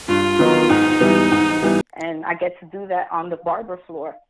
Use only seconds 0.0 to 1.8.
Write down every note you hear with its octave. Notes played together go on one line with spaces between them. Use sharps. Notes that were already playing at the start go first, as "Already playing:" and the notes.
G2 F4
D#3 F#3 B3 D#4
G#2 D#4
E3 G3 B3
G#2
E3 G3 B3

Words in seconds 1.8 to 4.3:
And I get to do that on the barber floor.